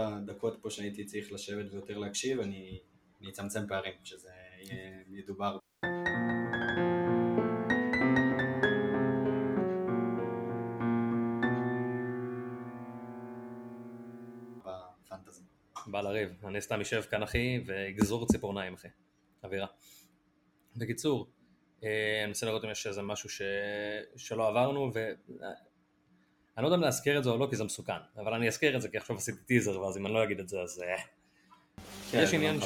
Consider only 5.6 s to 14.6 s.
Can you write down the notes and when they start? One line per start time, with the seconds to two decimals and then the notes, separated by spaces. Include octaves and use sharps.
5.83 F3 A6
6.06 A#6
6.14 A#2
6.29 A#6
6.45 A#2
6.53 G#6
6.61 G6
6.68 G#6
6.77 F3
7.07 A#2
7.38 A3
7.70 B3 A#6
7.93 B6
8.01 C3
8.16 A#6
8.31 C3
8.39 A6
8.63 G#3 G#6
8.94 C3
9.25 G#3
9.56 F#3
9.88 A#2
10.18 A#3
10.49 A#2
10.80 A#2
11.11 A#2
11.43 B2 A6